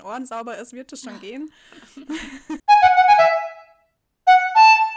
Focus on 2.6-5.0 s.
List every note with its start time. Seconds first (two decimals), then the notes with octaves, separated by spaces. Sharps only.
2.68 G#5
2.82 F#5
2.96 F#5
3.08 G#5
3.18 E5
4.27 F#5
4.55 A5